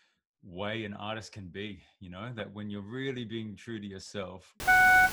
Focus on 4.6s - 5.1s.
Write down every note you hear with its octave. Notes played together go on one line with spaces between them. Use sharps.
F#5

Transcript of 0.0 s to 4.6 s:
way an artist can be you know that when you're really being true to yourself